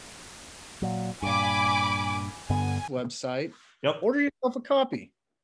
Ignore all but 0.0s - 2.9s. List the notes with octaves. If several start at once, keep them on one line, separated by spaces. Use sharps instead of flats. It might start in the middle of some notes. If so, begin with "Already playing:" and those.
A#2 F#3
G2 A#2 G#5 B5 D6
G2 D3 B3 G#5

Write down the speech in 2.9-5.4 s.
website. Yep. Order yourself a copy.